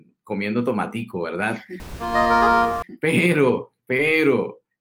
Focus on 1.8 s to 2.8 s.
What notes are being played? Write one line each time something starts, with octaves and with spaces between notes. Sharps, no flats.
A#3 F4
D#5
A#4
G#4
A#4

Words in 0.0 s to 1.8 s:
comiendo tomatico, ¿verdad?